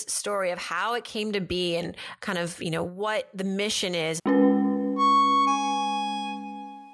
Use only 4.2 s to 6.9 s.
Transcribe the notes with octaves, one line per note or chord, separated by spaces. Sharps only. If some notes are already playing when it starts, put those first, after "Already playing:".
G#3 C#4 B4
C#6
G#5